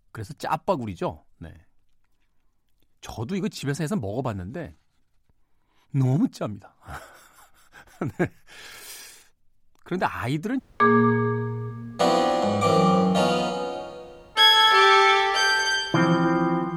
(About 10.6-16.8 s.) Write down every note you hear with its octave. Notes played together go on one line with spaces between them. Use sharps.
A#2 A#3 G#4 D6
F3 B3 C4 D4 E4 F#4
G#2
F#2 E3 C4 D6
B3 C#4 D#4 F4
A4 G#6
G4
G6
E3 F3 C4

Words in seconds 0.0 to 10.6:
그래서 짜파구리죠. 네. 저도 이거 집에서 해서 먹어봤는데 너무 짭니다. 네. 그런데 아이들은